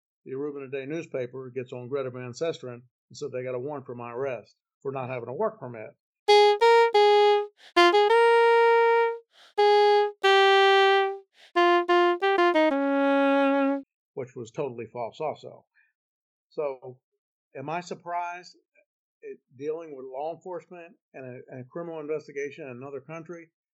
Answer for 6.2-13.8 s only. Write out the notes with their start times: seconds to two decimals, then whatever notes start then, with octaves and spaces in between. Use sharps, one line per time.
6.29 G#4
6.62 A#4
6.95 G#4
7.77 F4
7.94 G#4
8.10 A#4
9.58 G#4
10.24 G4
11.56 F4
11.89 F4
12.22 G4
12.38 F4
12.55 D#4
12.71 C#4